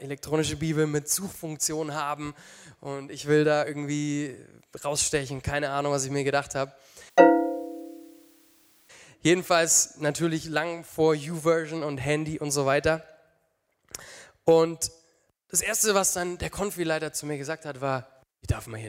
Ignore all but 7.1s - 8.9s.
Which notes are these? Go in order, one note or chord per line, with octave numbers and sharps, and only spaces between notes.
D4 E4 B4 C5 F5